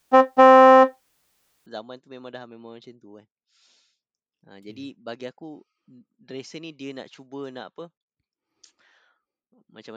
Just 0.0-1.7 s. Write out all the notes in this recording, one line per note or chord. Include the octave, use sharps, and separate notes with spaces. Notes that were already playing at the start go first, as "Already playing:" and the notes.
C4
C4